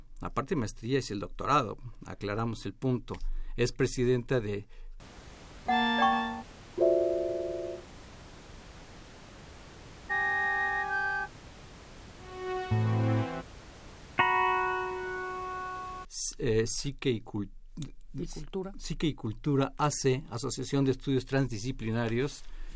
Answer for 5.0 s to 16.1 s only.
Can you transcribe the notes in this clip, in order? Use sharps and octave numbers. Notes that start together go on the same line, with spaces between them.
A#3 F#5 A5
D5 G5 C#6
F4 F#4 A4 C5 D5 E5
G4 G#5 A#6
G6
F#4
A2 E3 C4
F#4 A#5 B5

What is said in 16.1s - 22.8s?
eh, Psique y, Cult ¿Y cultura? Psique y Cultura AC, Asociación de Estudios Transdisciplinarios,